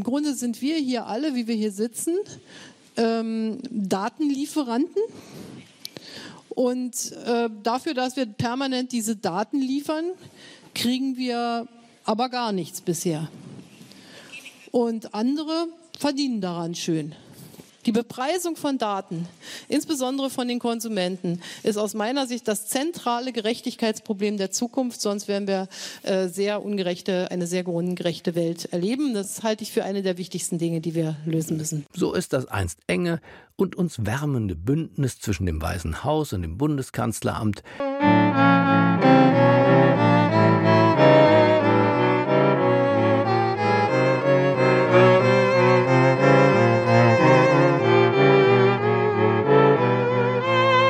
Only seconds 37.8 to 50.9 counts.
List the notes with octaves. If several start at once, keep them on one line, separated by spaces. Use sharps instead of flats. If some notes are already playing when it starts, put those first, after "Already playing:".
Already playing: C#4
A2 F#3 D4
A#2 F3 C#4
A2 F3 C#4
C#3 E3 G3 C4
B2 F#3 C#4
C3 E3 G3
A#2 F3 D4
A2 E3 G3 E4
A2 F#3 E4
C#3 E3 G3 D#4
A2 F#3
A2 E3 G3 D4
B2 F#3
C#3 E3 G3 D#4
B2 F#3 C#4
A2 F#3
A#2 F3 G4
A2 E3 G3 G#4
C3 D#3 F#3 C5
C#3 F#3 C#5
C3 D#3 F#3 C5
B2 F#3 C#5
B2 G3 C5
B2 F#3
C3 F3 C5
C#3 E3 G3 C5
A#2 F3
A#2 F3 C5
C3 D#3 F#3
C#3 F3
A#2 F3 G4
C#3 E3 G3 G4
B2 G3
A#2 F#3 G#4
A2 F#3
C#3 E3 G3 A4
B2 G3 B4
B2 G3
A#2 F3 C5